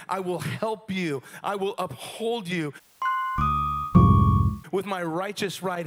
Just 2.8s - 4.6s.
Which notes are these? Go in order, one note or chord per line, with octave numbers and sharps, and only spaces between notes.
C6 F#6
D2 D6 D#6
C2 F2 G#2 F3 G3 C#6 D6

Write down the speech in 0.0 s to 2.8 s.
I will help you, I will uphold you